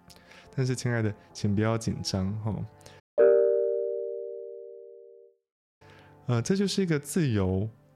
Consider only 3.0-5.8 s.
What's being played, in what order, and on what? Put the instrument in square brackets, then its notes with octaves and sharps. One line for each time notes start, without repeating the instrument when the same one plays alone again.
[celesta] G4 A#4 D5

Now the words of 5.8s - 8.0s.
呃，这就是一个自由